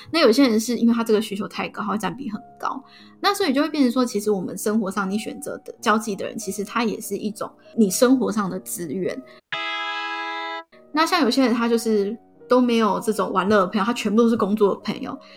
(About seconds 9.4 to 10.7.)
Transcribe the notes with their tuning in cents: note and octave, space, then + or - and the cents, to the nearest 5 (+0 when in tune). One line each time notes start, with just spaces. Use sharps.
E4 +0 G#4 +0